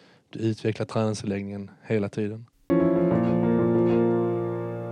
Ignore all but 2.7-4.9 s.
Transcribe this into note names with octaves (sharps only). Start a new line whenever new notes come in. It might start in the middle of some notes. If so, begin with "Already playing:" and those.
Already playing: E3 F3 C#4
E4
F3
A#2
F3
A#3
A#2
F3
A#3